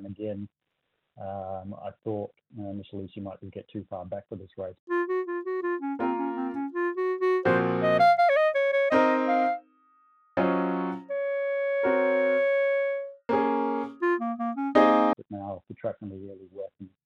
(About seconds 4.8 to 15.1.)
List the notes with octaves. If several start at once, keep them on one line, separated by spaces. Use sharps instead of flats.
F4
F#4
F4
F#4
F4
C#4
A#3 C4 F4 A#4
C#4
C4
C#4
F4
F#4
F#4
A#2 F3 C4 F#4 C5
D#5
F5
F5
C#5
D#5
C#5
C#5
C4 D#4 A#4 D#5
F5
F#3 C#4 F4 C5 D#5
C#5
C4 F#4 A#4
A#3 C#4 G#4
F4
A#3
A#3
C#4
A#3 C4 D#4 G#4 D#5